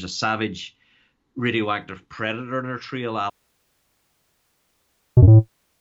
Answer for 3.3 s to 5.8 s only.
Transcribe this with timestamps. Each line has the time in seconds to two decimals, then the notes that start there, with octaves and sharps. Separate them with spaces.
5.17 B2
5.22 F#2
5.27 A2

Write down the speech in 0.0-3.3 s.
a savage radioactive predator in her trail, a